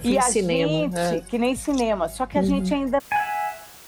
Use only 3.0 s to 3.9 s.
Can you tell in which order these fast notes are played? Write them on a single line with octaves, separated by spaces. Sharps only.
G#5 F#5 E5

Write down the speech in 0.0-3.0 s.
fui e a cinema. Gente, é. Que nem cinema. Só que a uhum. gente ainda